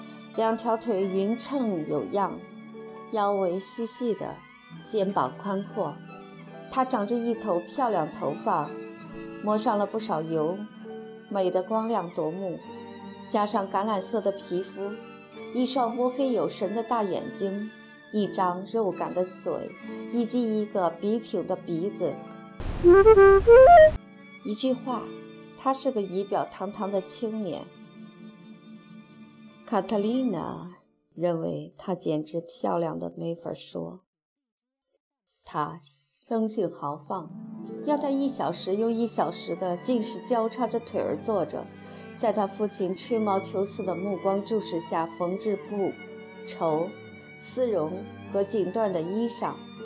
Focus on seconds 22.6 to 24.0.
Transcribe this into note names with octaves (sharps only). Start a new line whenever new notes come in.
F4
G4
A4
G4
A#4
C5
F5
D#5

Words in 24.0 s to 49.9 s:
一句话，他是个仪表堂堂的青年。卡特琳娜认为他简直漂亮的没法说。他生性豪放，要他一小时又一小时的尽是交叉着腿儿坐着，在他父亲吹毛求疵的目光注视下缝制布。绸、丝绒和锦缎的衣裳，